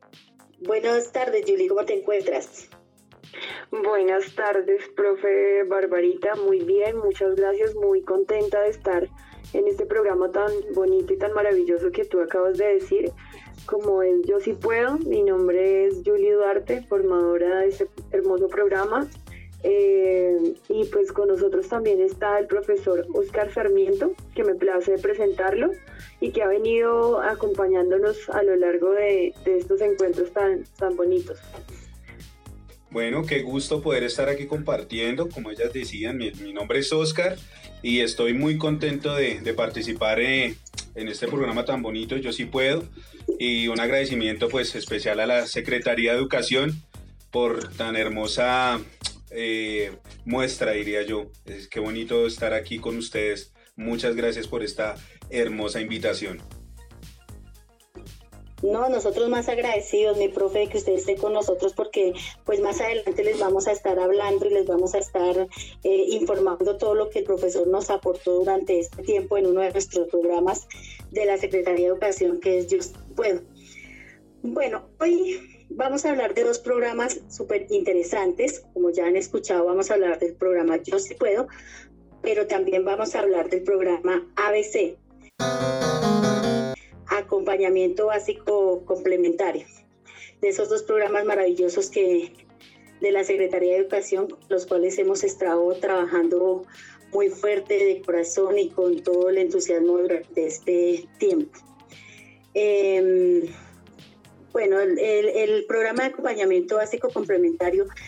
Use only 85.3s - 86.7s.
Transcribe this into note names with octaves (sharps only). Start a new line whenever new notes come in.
C3 B3
C3
D#3 B3
G#3 A#3
C3 B3
C3 A#3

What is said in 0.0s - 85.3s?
Buenas tardes, Julie, ¿cómo te encuentras? Buenas tardes, profe Barbarita. Muy bien, muchas gracias. Muy contenta de estar en este programa tan bonito y tan maravilloso que tú acabas de decir. Como es Yo sí puedo, mi nombre es Julie Duarte, formadora de este hermoso programa. Eh, y pues con nosotros también está el profesor Oscar Sarmiento, que me place presentarlo y que ha venido acompañándonos a lo largo de, de estos encuentros tan, tan bonitos. Bueno, qué gusto poder estar aquí compartiendo. Como ellas decían, mi, nombre es Oscar y estoy muy contento de, participar eh, en este programa tan bonito, Yo sí puedo. Y un agradecimiento pues especial a la Secretaría de Educación por tan hermosa eh, muestra, diría yo. Es qué bonito estar aquí con ustedes. Muchas gracias por esta hermosa invitación. No, nosotros más agradecidos, mi profe, de que usted esté con nosotros porque pues más adelante les vamos a estar hablando y les vamos a estar eh, informando todo lo que el profesor nos aportó durante este tiempo en uno de nuestros programas de la Secretaría de Educación que es Just Puedo. Bueno, hoy vamos a hablar de dos programas súper interesantes. Como ya han escuchado, vamos a hablar del programa Yo sí puedo, pero también vamos a hablar del programa ABC,